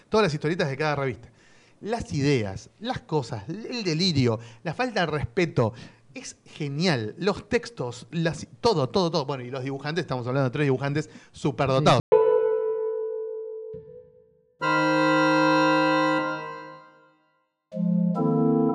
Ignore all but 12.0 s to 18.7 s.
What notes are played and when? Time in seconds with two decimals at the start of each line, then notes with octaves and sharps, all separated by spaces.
12.12 A4 B4
14.62 D#3 C5 B5 F6
17.74 F3 G#3
18.17 D#3 A#3 C4 E4 A4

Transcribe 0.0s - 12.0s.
todas las historietas de cada revista. Las ideas, las cosas, el delirio, la falta de respeto. Es genial. Los textos, las, todo, todo, todo. Bueno, y los dibujantes, estamos hablando de tres dibujantes superdotados.